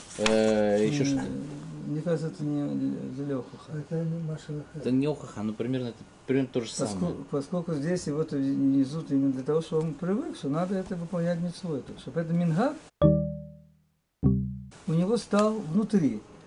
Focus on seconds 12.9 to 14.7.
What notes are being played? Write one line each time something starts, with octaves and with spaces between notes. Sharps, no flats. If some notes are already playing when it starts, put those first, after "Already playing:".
D#2 D#3 G3 D5
D2 C3 G3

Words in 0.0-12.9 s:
э, еще что-то. Мне кажется, это не Лехуха. Это Маша Лахай. Это не охаха, но примерно это примерно то же самое. Поскольку, поскольку здесь его несут именно для того, что он привык, что надо это выполнять митцвой. То, чтобы этот мингак